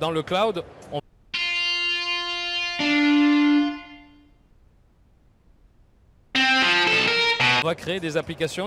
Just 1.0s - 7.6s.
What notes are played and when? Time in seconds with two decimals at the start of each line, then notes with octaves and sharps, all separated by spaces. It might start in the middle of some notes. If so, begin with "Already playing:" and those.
1.35 F4
2.80 D4
6.36 C4
6.62 F3
6.87 B1 A4
7.08 A#4
7.40 B2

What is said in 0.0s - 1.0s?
dans le cloud, on